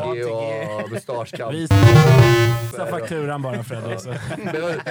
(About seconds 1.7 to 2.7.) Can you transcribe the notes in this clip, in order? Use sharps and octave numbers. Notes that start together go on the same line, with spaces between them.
G2
A#2
D#3
C3
A#2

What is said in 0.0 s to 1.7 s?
ATG och mustaschkamper.